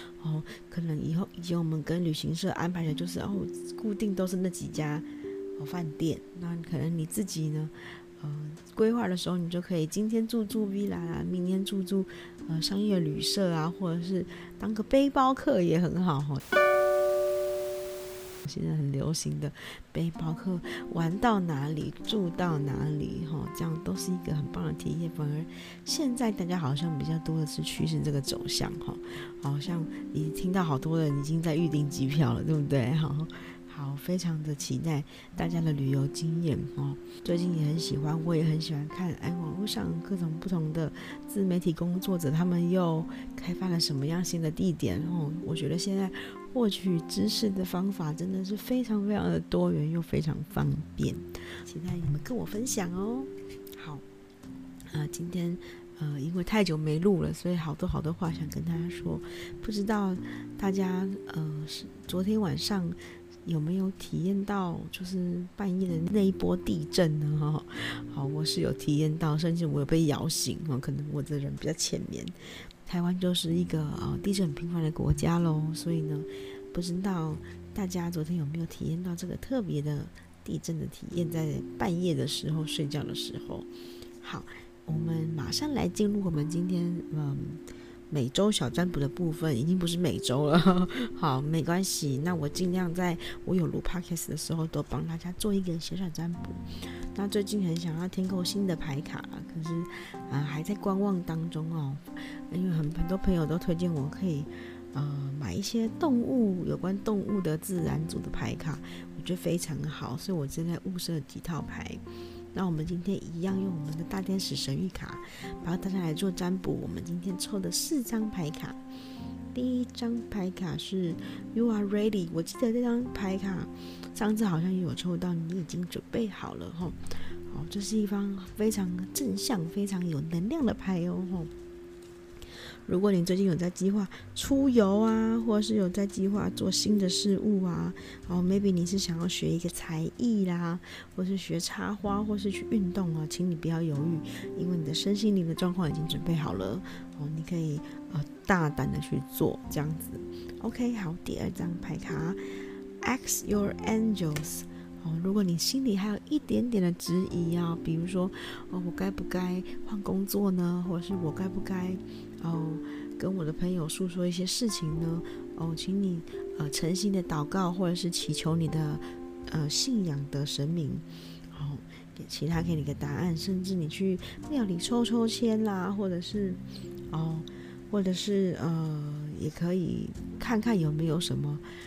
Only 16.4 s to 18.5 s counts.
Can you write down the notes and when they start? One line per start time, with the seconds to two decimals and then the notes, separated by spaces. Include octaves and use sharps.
16.52 F#4 D5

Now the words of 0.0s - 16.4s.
哦，可能以后以前我们跟旅行社安排的就是哦，固定都是那几家哦饭店，那可能你自己呢？呃，规划的时候，你就可以今天住住 villa 啊，明天住住 呃商业旅社啊，或者是当个背包客也很好哈。